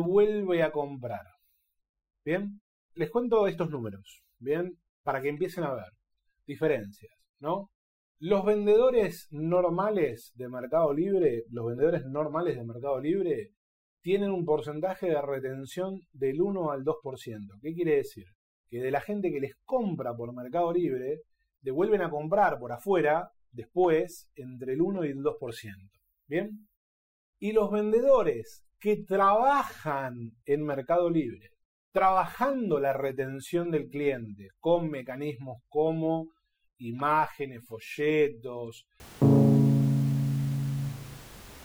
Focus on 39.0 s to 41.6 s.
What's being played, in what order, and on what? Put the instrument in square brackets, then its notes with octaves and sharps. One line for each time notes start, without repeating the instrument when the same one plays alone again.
[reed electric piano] A2 C#3